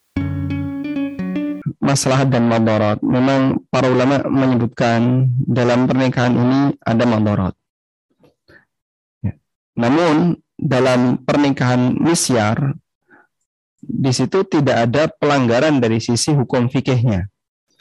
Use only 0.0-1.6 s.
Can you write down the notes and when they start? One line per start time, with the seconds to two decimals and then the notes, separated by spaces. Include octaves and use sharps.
0.16 F#2 D3 C#4
0.50 C#4
0.84 D4
0.96 C#4
1.19 F#3
1.36 D4